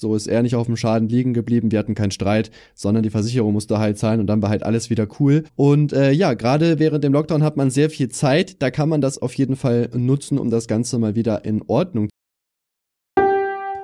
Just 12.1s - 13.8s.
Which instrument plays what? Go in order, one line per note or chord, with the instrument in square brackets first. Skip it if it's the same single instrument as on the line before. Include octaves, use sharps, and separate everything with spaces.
[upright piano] G4